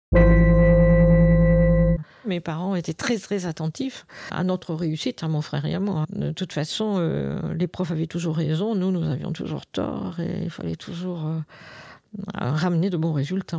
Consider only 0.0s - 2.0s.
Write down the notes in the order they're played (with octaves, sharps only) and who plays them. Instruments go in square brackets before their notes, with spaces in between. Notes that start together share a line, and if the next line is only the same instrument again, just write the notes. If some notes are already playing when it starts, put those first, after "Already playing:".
[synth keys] G#1 E3 F3 C5 B6